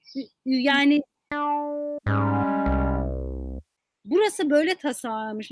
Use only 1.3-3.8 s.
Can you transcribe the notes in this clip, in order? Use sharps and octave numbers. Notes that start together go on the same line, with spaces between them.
D4
G#2 G3 G#3 C#4
C2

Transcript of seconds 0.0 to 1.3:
Yani